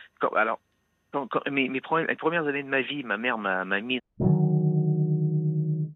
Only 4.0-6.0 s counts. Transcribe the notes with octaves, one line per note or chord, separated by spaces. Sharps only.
D3 D#3 F#3 G#3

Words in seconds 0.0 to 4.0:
alors, quand, quand- mes, mes premières, les premières années de ma vie, ma mère m'a, mis